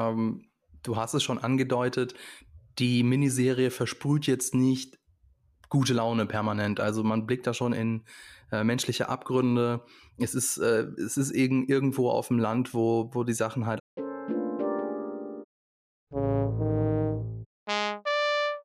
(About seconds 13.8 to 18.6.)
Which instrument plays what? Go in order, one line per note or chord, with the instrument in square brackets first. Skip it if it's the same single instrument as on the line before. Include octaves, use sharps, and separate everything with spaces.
[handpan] C#4 A4 A#4 C5
A3 A#3 C#4 D4 F4 B4
D4 G4 A#4 D5
G#4
[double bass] A1 [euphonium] C#3
[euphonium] D#3
[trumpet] G#3
D5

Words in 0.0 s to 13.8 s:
Ähm, du hast es schon angedeutet, die Miniserie versprüht jetzt nicht gute Laune permanent. Also man blickt da schon in äh, menschliche Abgründe. Es ist, äh, es ist irg irgendwo auf dem Land, wo, wo die Sachen halt